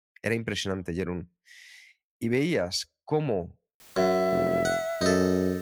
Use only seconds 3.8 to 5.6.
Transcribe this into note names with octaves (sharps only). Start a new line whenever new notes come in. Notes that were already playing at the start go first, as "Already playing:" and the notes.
F#2 E5
F1
F#5
F#2 D#4 A4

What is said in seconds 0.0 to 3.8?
Era impresionante, Jerón. Y veías cómo